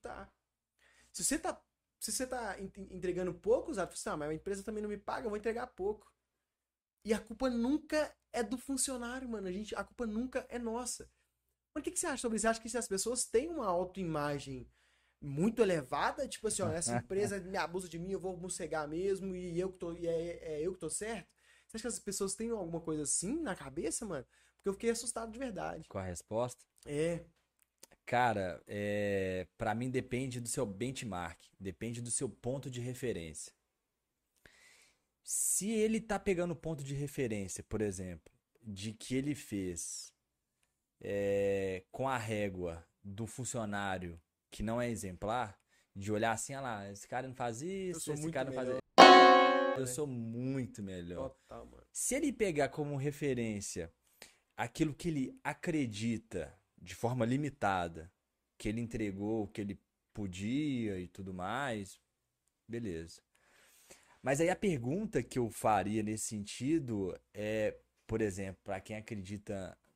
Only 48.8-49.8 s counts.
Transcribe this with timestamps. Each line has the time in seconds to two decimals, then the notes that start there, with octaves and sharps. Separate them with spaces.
48.98 C4 C#4 F#4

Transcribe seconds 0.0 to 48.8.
tá. Se você tá se você tá en- entregando pouco, Zato, você fala, ah, mas a empresa também não me paga, eu vou entregar pouco. E a culpa nunca é do funcionário, mano. A gente, a culpa nunca é nossa. Mas o que, que você acha sobre isso? Você acha que se as pessoas têm uma autoimagem muito elevada, tipo assim, ó, essa empresa me abusa de mim, eu vou morcegar mesmo, e eu que tô, e é, é eu que tô certo? Você acha que as pessoas têm alguma coisa assim na cabeça, mano? Porque eu fiquei assustado de verdade. Com a resposta? É, Cara, é, para mim depende do seu benchmark, depende do seu ponto de referência. Se ele tá pegando ponto de referência, por exemplo, de que ele fez é, com a régua do funcionário que não é exemplar, de olhar assim, ah lá, esse cara não faz isso, esse cara não faz melhor,